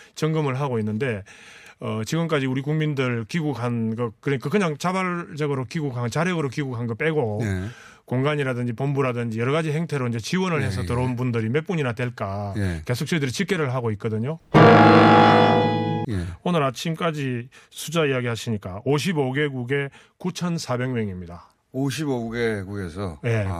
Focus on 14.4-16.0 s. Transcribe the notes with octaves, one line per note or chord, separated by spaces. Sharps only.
G1 A2 D#3 E3 A#3 B4 G#5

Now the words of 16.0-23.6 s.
예. 오늘 아침까지 숫자 이야기 하시니까 55개국에 9,400명입니다. 55개국에서 예, 아.